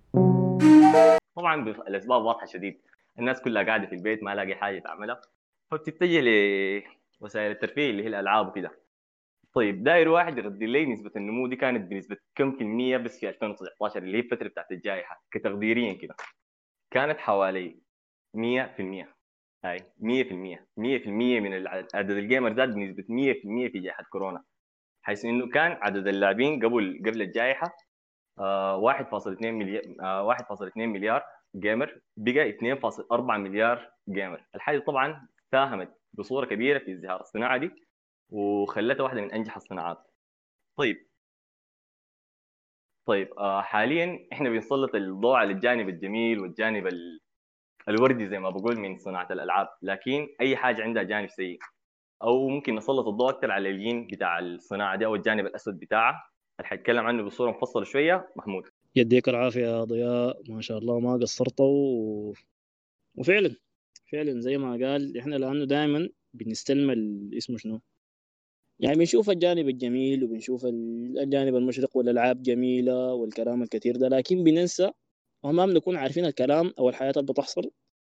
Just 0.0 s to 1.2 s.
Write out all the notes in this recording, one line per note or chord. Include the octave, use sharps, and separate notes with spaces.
C3 F#3
D#4
G5
A#4 E5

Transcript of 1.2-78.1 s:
طبعا الأسباب واضحة شديد. الناس كلها قاعدة في البيت ما لاقي حاجة تعملها. فبتتجه لوسائل الترفيه اللي هي الألعاب وكده. طيب داير واحد يقدر لي نسبة النمو دي كانت بنسبة كم في المية بس في 2019 اللي هي الفترة بتاعت الجائحة كتقديريا كده. كانت حوالي 100% هاي 100% 100% من عدد ال gamer زاد بنسبة 100% في جائحة كورونا. حيث إنه كان عدد اللاعبين قبل قبل الجائحة آه 1.2 مليار آه 1.2 مليار gamer بقى 2.4 مليار gamer. الحاجة طبعا ساهمت بصورة كبيرة في ازدهار الصناعه دي وخلتها واحدة من أنجح الصناعات. طيب. طيب آه حاليا إحنا بنسلط الضوء على الجانب الجميل والجانب الوردي زي ما بقول من صناعة الألعاب لكن أي حاجة عندها جانب سيء. أو ممكن نسلط الضوء أكثر على الجين بتاع الصناعة دي أو الجانب الأسود بتاعها. اللي حيتكلم عنه بصورة مفصلة شوية محمود. يديك العافية يا ضياء. ما شاء الله ما قصرت و... وفعلا فعلا زي ما قال إحنا لأنه دائما بنستلم اسمه شنو؟ يعني بنشوف الجانب الجميل وبنشوف الجانب المشرق والألعاب جميلة والكلام الكثير ده لكن بننسى وما بنكون عارفين الكلام أو الحياة اللي بتحصل